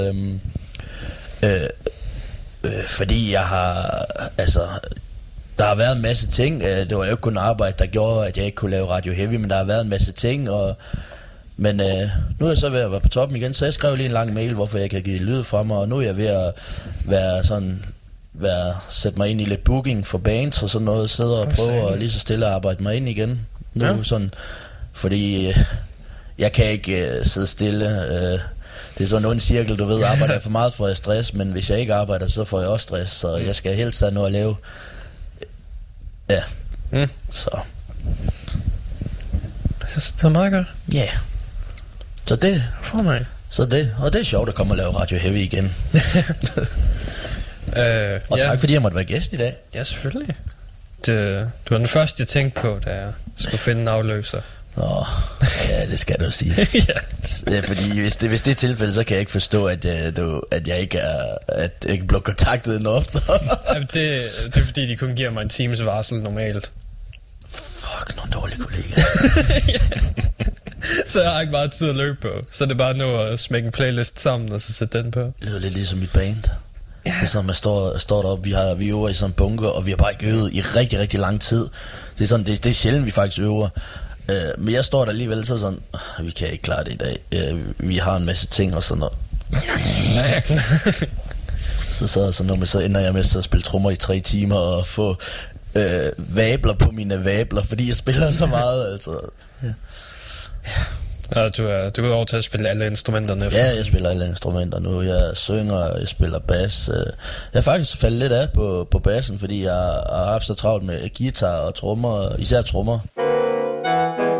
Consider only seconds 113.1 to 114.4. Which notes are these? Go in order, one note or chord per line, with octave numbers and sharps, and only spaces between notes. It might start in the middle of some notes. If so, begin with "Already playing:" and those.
D3 A#3 C4 F#4 B4
E3 F#5
E3 G3 G#3 B3